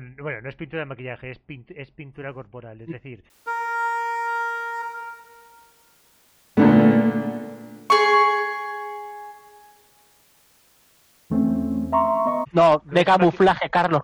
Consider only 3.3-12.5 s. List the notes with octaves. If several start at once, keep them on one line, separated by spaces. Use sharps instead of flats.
A#4
A#2 D3 A3 B3
G#4 C#6
E2 E3 A3 C4 C#4
E5 A#5 C6 C#6
B3 D#5 C#6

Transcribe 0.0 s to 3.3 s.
no, bueno, no es pintura de maquillaje, es, pint- es pintura corporal. Es decir,